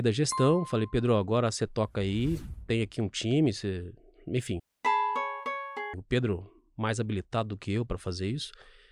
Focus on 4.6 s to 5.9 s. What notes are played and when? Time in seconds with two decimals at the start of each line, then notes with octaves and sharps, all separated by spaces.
4.85 G#4 A5 B5
5.16 C#5
5.46 C#5
5.77 G#4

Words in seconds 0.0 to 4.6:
da gestão, falei, Pedro, agora você toca aí, tem aqui um time, você... enfim,